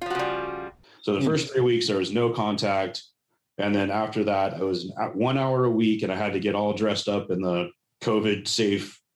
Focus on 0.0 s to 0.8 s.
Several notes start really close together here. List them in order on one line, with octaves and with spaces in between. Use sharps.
F4 F3 F#4 C#3 G3